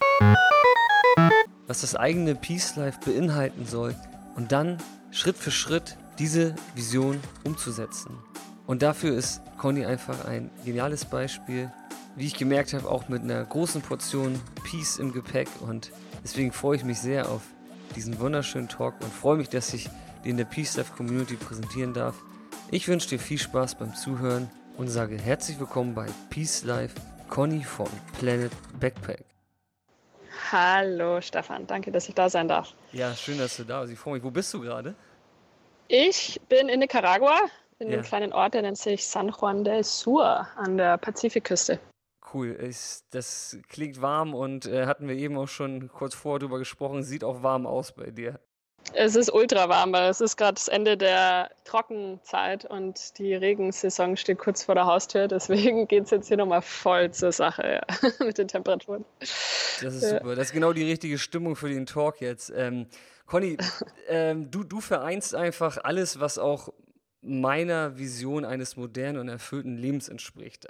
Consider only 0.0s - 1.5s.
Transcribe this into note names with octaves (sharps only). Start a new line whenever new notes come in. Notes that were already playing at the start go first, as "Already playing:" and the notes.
C#5
G#2
F#5
D5
B4
A#5
G#5
B4
E3
A4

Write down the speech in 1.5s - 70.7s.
was das eigene Peace Life beinhalten soll und dann Schritt für Schritt diese Vision umzusetzen. Und dafür ist Conny einfach ein geniales Beispiel, wie ich gemerkt habe, auch mit einer großen Portion Peace im Gepäck und deswegen freue ich mich sehr auf diesen wunderschönen Talk und freue mich, dass ich den der Peace Life Community präsentieren darf. Ich wünsche dir viel Spaß beim Zuhören und sage herzlich willkommen bei Peace Life, Conny von Planet Backpack. Hallo Stefan, danke, dass ich da sein darf. Ja, schön, dass du da bist. Ich freue mich. Wo bist du gerade? Ich bin in Nicaragua, in ja. einem kleinen Ort, der nennt sich San Juan del Sur an der Pazifikküste. Cool, ich, das klingt warm und äh, hatten wir eben auch schon kurz vorher drüber gesprochen, sieht auch warm aus bei dir. Es ist ultra warm, weil es ist gerade das Ende der Trockenzeit und die Regensaison steht kurz vor der Haustür. Deswegen geht es jetzt hier nochmal voll zur Sache ja, mit den Temperaturen. Das ist ja. super. Das ist genau die richtige Stimmung für den Talk jetzt. Ähm, Conny, ähm, du, du vereinst einfach alles, was auch meiner Vision eines modernen und erfüllten Lebens entspricht.